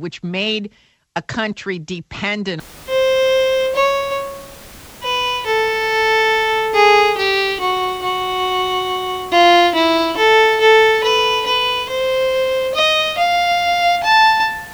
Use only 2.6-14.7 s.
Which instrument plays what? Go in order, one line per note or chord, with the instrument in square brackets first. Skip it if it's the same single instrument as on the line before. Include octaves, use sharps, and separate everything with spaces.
[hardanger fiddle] C5
C#5
B4
A4
G#4
G4
F#4
F#4
F4
E4
A4
A4
B4
B4
C5
D#5
F5
A5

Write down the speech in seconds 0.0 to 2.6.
which made a country dependent